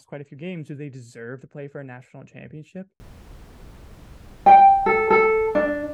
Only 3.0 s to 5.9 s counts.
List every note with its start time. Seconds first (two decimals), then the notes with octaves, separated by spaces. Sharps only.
4.46 G5
4.86 A4
5.10 A4
5.55 D4